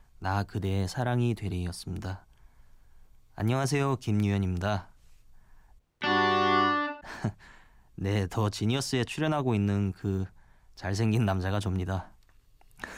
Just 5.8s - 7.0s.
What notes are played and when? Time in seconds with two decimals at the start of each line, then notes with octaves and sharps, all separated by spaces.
6.04 G2 D4 F#4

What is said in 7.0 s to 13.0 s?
네, 더 지니어스에 출연하고 있는 그 잘생긴 남자가 접니다.